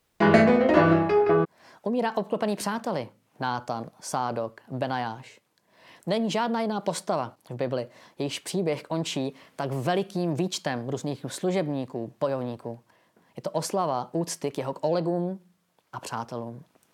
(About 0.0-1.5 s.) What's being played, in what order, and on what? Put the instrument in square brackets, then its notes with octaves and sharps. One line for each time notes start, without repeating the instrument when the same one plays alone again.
[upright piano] G2 E3 G#3
A3
B3
C4
D#4
G2 E3 D4
E4
G#4
G#4
E3